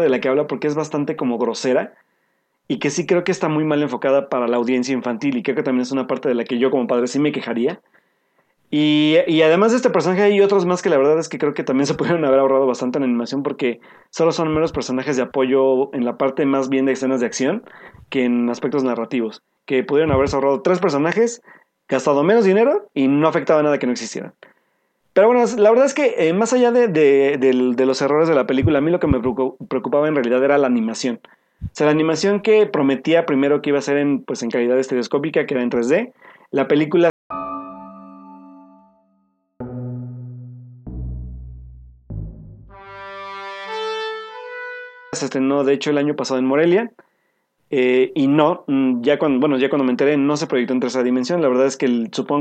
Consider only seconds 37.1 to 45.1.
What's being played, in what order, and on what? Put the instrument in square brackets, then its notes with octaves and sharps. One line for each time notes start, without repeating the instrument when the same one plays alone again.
[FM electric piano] G3 C#4 A5 [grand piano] E5 D6 D#6
[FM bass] B2
B1
G#1
[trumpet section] G3
A4
B4